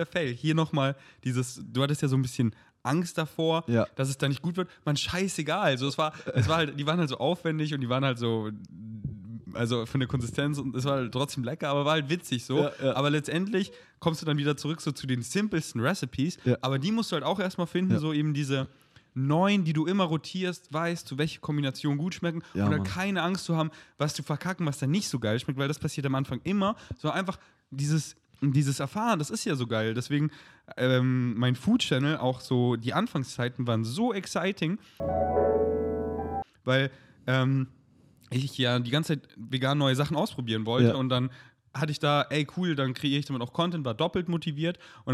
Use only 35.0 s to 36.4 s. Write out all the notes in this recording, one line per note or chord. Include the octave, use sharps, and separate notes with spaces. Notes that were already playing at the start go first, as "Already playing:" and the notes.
Already playing: F#1 E2 D3 A3 C#5 E5
F#5
C#5 E5
B4
A4 C#5
G5